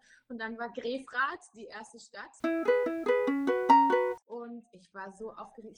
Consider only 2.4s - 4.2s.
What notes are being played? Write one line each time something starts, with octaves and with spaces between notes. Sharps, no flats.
E4
G#4 B4
E4
G#4 B4
C#4
F#4 B4
C#4 A#5
F#4 B4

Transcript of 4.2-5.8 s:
Und ich war so aufgeregt.